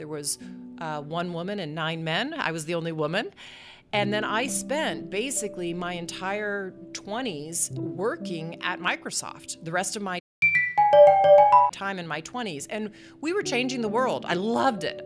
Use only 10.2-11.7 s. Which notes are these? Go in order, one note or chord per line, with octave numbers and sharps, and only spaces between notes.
D7
B6
G#5
D5
G5
D5
G#5
B5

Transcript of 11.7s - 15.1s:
time in my 20s. And we were changing the world. I loved it.